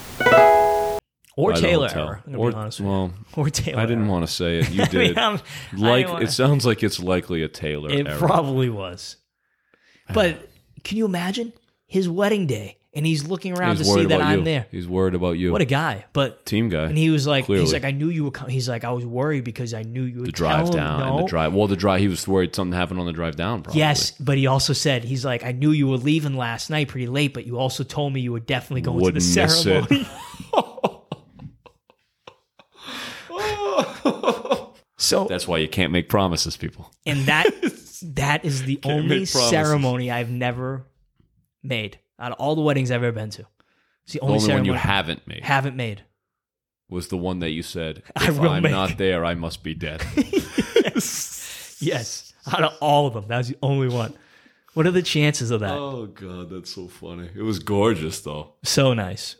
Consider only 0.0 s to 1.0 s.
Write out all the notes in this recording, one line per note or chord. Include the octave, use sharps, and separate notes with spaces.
F#5
B4
E5
G#4